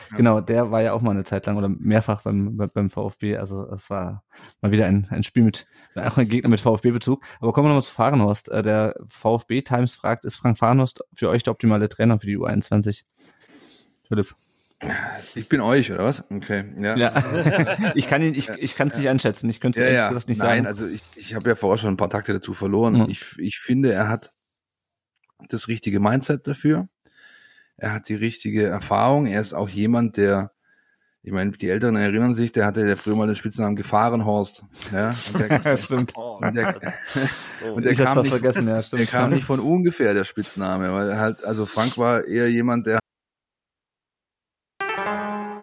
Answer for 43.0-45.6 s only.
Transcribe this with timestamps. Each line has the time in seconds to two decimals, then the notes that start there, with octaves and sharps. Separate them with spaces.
44.81 G4
44.89 A4
44.98 G3
45.06 G#3